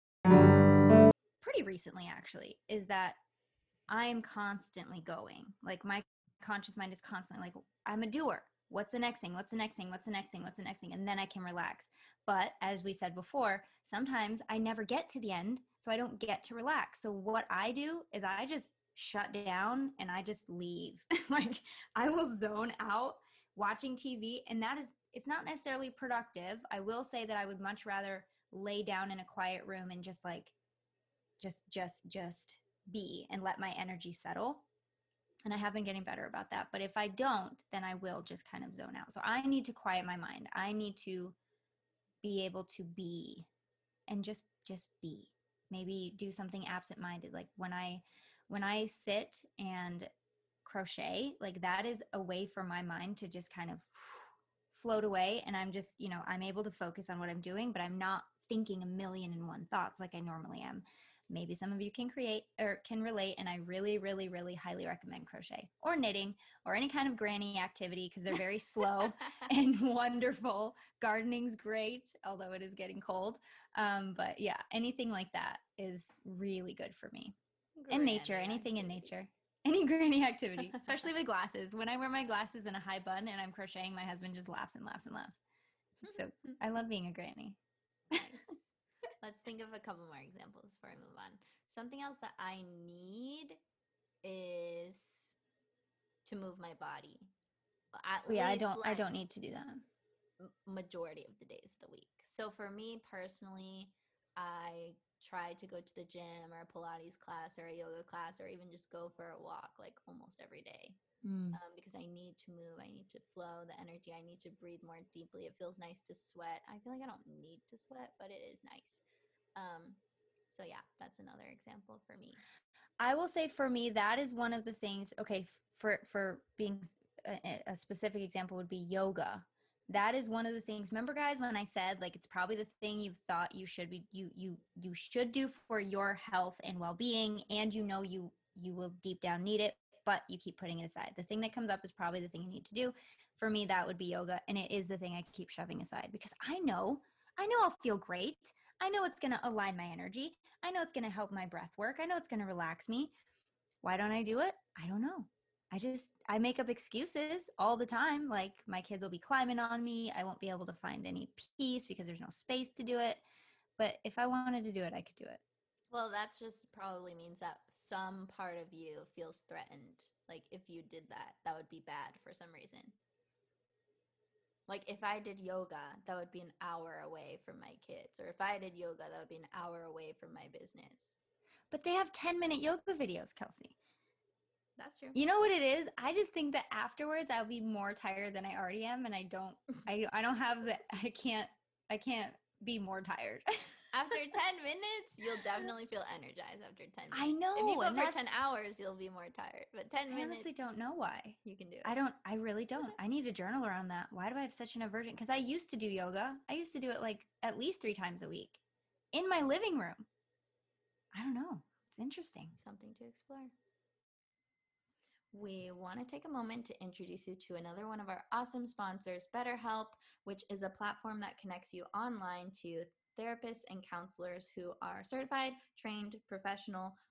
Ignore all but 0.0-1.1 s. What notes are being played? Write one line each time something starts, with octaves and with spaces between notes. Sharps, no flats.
F#3
G2 D3 G3
A3